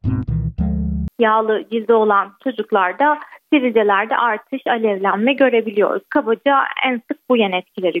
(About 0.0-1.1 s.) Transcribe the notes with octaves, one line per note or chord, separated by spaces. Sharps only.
D1 G#2 B2 C4
C2 A#2 D#3 E3
D2 F3 G#3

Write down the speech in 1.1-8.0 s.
yağlı cildi olan çocuklarda sivilcelerde artış, alevlenme görebiliyoruz. Kabaca en sık bu yan etkileri